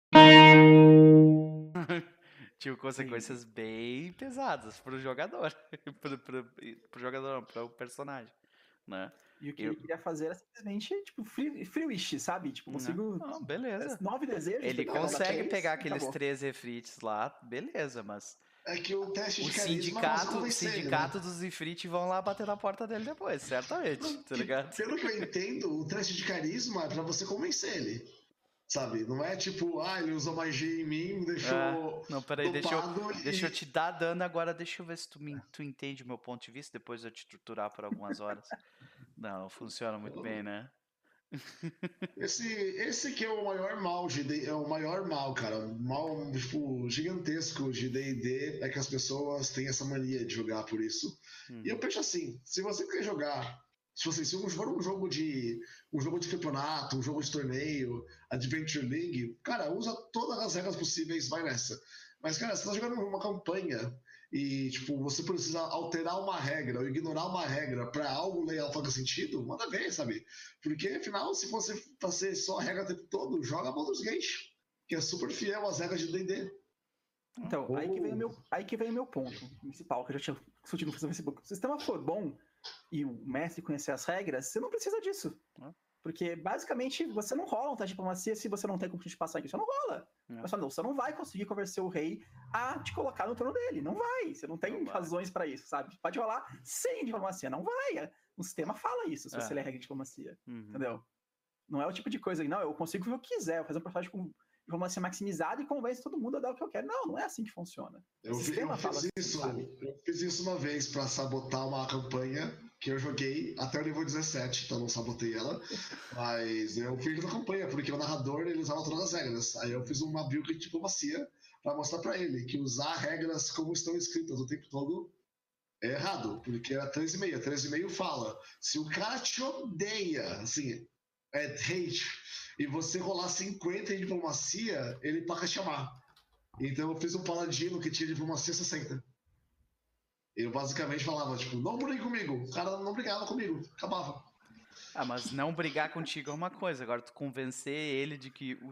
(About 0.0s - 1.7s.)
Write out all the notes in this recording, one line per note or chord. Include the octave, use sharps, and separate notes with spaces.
D#3 D#4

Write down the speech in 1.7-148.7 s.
tipo, consequências bem pesadas pro jogador. pro, pro, pro jogador, não, pro personagem. Né? E o que Eu- ele queria fazer era simplesmente, tipo, free, free wish, sabe? Tipo, consigo. Não, beleza. Nove desejos. Ele pegar consegue três, pegar aqueles acabou. três refrites lá, beleza, mas É que o teste o de carisma sindicato, não o ele, né? sindicato dos Ifrit vão lá bater na porta dele depois, certamente, tá ligado? Pelo que eu entendo, o teste de carisma é pra você convencer ele. Sabe? Não é tipo, ah, ele usou magia em mim, deixou. Ah, não, peraí, deixa eu, e- deixa eu te dar dano agora, deixa eu ver se tu, me, tu entende o meu ponto de vista, depois eu te torturar por algumas horas. Não, funciona muito bem, né? Esse, esse que é o maior mal de é o maior mal, cara. Um mal tipo, gigantesco de D&D é que as pessoas têm essa mania de jogar por isso. Hum. E eu penso assim, se você quer jogar, se você se for um jogo de um jogo de campeonato, um jogo de torneio, Adventure League, cara, usa todas as regras possíveis, vai nessa. Mas cara, você tá jogando uma campanha e tipo, você precisa alterar uma regra ou ignorar uma regra para algo legal fazer sentido, manda ver, sabe? Porque afinal, se você fazer só a regra o tempo todo, joga Baldur's Gate, que é super fiel às regras de D&D. Então, oh. aí, que vem o meu, aí que vem o meu ponto principal, que eu já tinha discutido no Facebook. Se o sistema for bom e o mestre conhecer as regras, você não precisa disso. Porque, basicamente, você não rola um teste de diplomacia se você não tem como te passar aqui. Você não rola. É. Mas, não, você não vai conseguir convencer o rei a te colocar no trono dele. Não vai. Você não tem não razões para isso, sabe? Pode rolar sem diplomacia. Não vai. O sistema fala isso, se é. você ler regra de diplomacia. Uhum. Entendeu? Não é o tipo de coisa que, não, eu consigo o que eu quiser. Eu fazer um personagem com diplomacia maximizada e convence todo mundo a dar o que eu quero. Não, não é assim que funciona. Eu, sistema eu fiz isso. Assim, eu fiz isso uma vez para sabotar uma campanha que eu joguei até o nível 17, então não sabotei ela. Mas eu fiz a campanha, porque o narrador ele usava todas as regras. Aí eu fiz uma build de diplomacia para mostrar para ele que usar regras como estão escritas o tempo todo é errado, porque era 13,5. 13,5 fala: se o cara te odeia, assim, é hate, e você rolar 50 em diplomacia, ele para chamar. Então eu fiz um paladino que tinha diplomacia 60. Eu basicamente falava, tipo, não brigue comigo. O cara não brigava comigo, acabava. Ah, mas não brigar contigo é uma coisa, agora tu convencer ele de que o